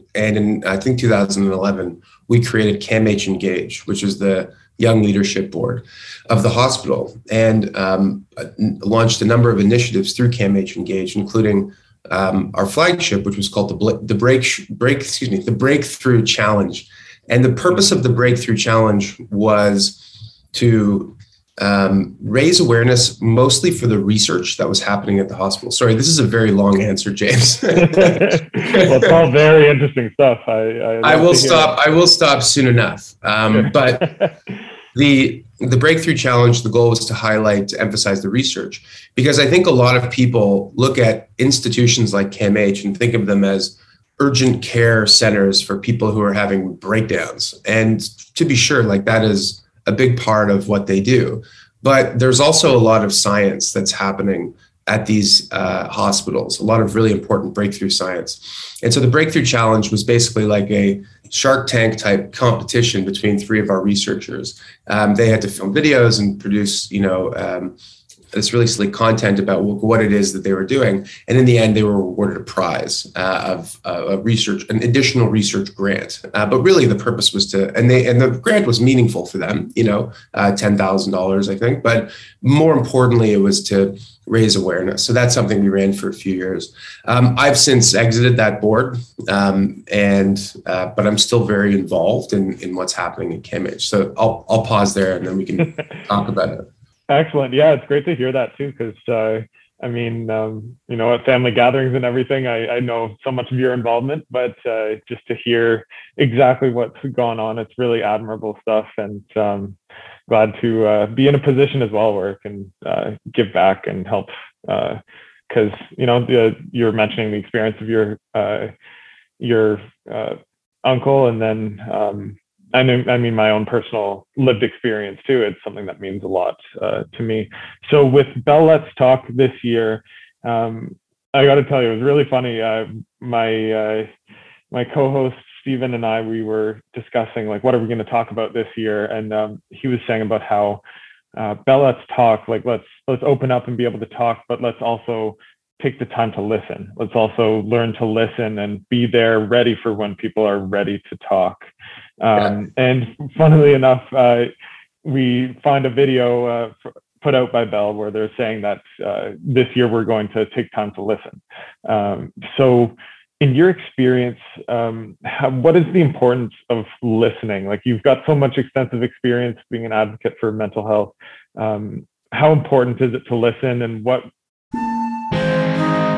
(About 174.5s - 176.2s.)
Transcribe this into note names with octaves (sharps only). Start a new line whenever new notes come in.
A#3 A5
D#3 E3 G#3 C4 C5
D#4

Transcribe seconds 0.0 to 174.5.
And in, I think, 2011, we created CAMH Engage, which is the young leadership board of the hospital and um, launched a number of initiatives through CAMH Engage, including um, our flagship, which was called the, the break, break, excuse me, the Breakthrough Challenge. And the purpose of the Breakthrough Challenge was to um, raise awareness mostly for the research that was happening at the hospital. Sorry, this is a very long answer, James. well, it's all very interesting stuff. I, I, I will stop. I will stop soon enough. Um, but the the breakthrough challenge, the goal was to highlight, to emphasize the research, because I think a lot of people look at institutions like CAMH and think of them as urgent care centers for people who are having breakdowns. And to be sure, like that is a big part of what they do. But there's also a lot of science that's happening at these uh, hospitals, a lot of really important breakthrough science. And so the breakthrough challenge was basically like a Shark Tank type competition between three of our researchers. Um, they had to film videos and produce, you know, um, this really silly content about what it is that they were doing. And in the end, they were awarded a prize uh, of uh, a research, an additional research grant. Uh, but really, the purpose was to, and they, and the grant was meaningful for them. You know, uh, ten thousand dollars, I think. But more importantly, it was to raise awareness. So that's something we ran for a few years. Um, I've since exited that board, um, and uh, but I'm still very involved in in what's happening in CAMH. So I'll I'll pause there, and then we can talk about it. Excellent. Yeah, it's great to hear that too, because uh, I mean, um, you know, at family gatherings and everything, I, I know so much of your involvement, but uh, just to hear exactly what's gone on, it's really admirable stuff, and um, glad to uh, be in a position as well where I can uh, give back and help. Because uh, you know, the, you're mentioning the experience of your uh, your uncle, and then um, I mean, I mean, my own personal lived experience too. It's something that means a lot uh, to me. So with Bell Let's Talk this year, um, I got to tell you, it was really funny. Uh, my uh, my co-host Stephen and I, we were discussing like, what are we going to talk about this year? And um, he was saying about how uh, Bell Let's Talk, like let's let's open up and be able to talk, but let's also take the time to listen. Let's also learn to listen and be there, ready for when people are ready to talk. Um, yeah. And funnily enough, uh, we find a video uh, put out by Bell where they're saying that uh, this year we're going to take time to listen. Um, so, in your experience, um, how, what is the importance of listening? Like you've got so much extensive experience being an advocate for mental health. Um, how important is it to listen, and what